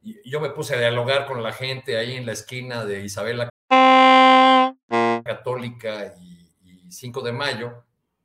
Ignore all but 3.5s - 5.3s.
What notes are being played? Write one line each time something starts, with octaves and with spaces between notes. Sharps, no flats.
C4
A#2